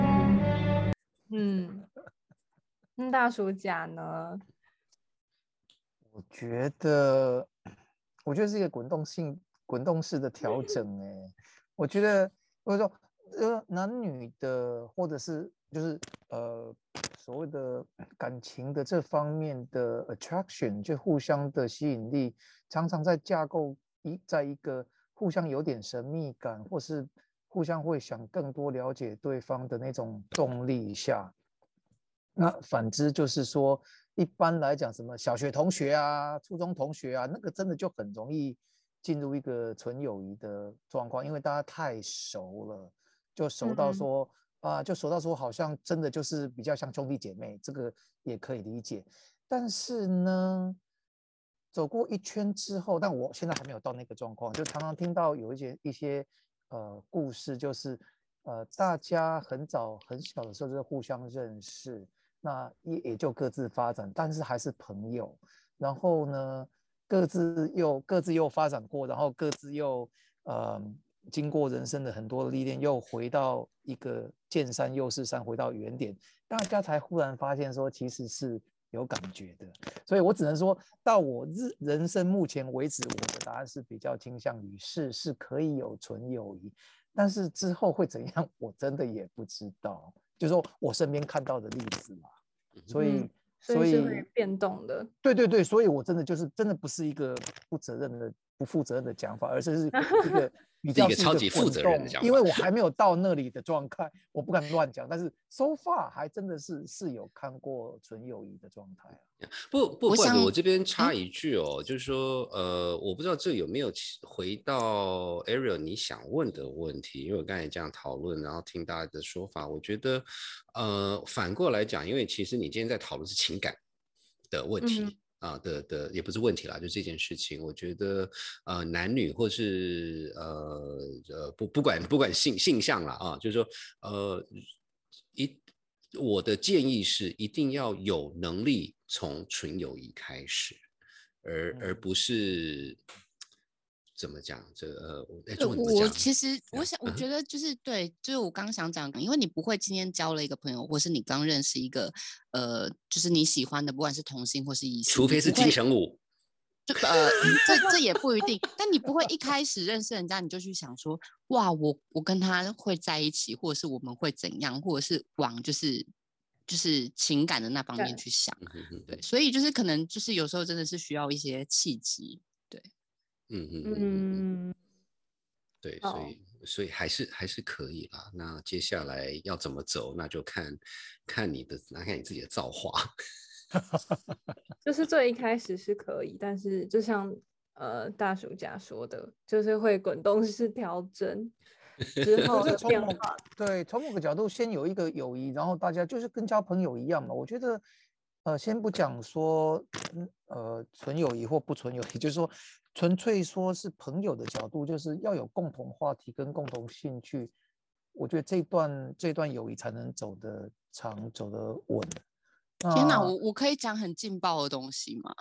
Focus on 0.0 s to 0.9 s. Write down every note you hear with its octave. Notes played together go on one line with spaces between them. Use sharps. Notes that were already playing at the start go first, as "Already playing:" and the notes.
Already playing: E2 B2 G3 C#4
G#2 D#3 F#3 D4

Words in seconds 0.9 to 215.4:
嗯。那大叔甲呢？我觉得，我觉得是一个滚动性、滚动式的调整。哎，我觉得，或者说，呃，男女的，或者是就是呃，所谓的 感情的这方面的 attraction，就互相的吸引力，常常在架构一，在一个互相有点神秘感，或是互相会想更多了解对方的那种动力下。那反之就是说，一般来讲，什么小学同学啊、初中同学啊，那个真的就很容易进入一个纯友谊的状况，因为大家太熟了，就熟到说啊，就熟到说好像真的就是比较像兄弟姐妹，这个也可以理解。但是呢，走过一圈之后，但我现在还没有到那个状况，就常常听到有一些一些呃故事，就是呃大家很早很小的时候就互相认识，那也也就各自发展，但是还是朋友。然后呢，各自又各自又发展过，然后各自又呃经过人生的很多历练，又回到一个见山又是山，回到原点，大家才忽然发现说，其实是有感觉的。所以我只能说到我日人生目前为止，我的答案是比较倾向于是是可以有纯友谊，但是之后会怎样，我真的也不知道。就说我身边看到的例子嘛，所以。所以是会变动的，对对对，所以我真的就是真的不是一个负责任的、不负责任的讲法，而是是一个比较超级负责任的讲法。因为我还没有到那里的状态，我不敢乱讲。但是 so far 还真的是是有看过纯友谊的状态啊。不不，不我这边插一句哦，就是说，呃，我不知道这有没有 回到 Ariel 你想问的问题，因为我刚才这样讨论，然后听大家的说法，我觉得。呃，反过来讲，因为其实你今天在讨论是情感的问题啊的的，也不是问题啦，就这件事情，我觉得呃，男女或是呃呃不不管不管性性向了啊，就是说呃一我的建议是一定要有能力从纯友谊开始，而而不是。怎么讲？这呃，我其实我想，我觉得就是对，就是我刚想讲，因为你不会今天交了一个朋友，或是你刚认识一个呃，就是你喜欢的，不管是同性或是异性，除非是金城武，这个呃，这这也不一定。但你不会一开始认识人家，你就去想说，哇，我我跟他会在一起，或者是我们会怎样，或者是往就是就是情感的那方面去想。对，所以就是可能就是有时候真的是需要一些契机。嗯嗯嗯，对，所以所以还是还是可以啦。那接下来要怎么走，那就看看你的，那看你自己的造化。就是最一开始是可以，但是就像呃大暑假说的，就是会滚动式调整之后的变化。对，从某个角度先有一个友谊，然后大家就是跟交朋友一样嘛。我觉得呃，先不讲说呃纯友谊或不纯友谊， 就是说。纯粹说是朋友的角度，就是要有共同话题跟共同兴趣，我觉得这段这段友谊才能走得长，走得稳。天哪，我我可以讲很劲爆的东西吗？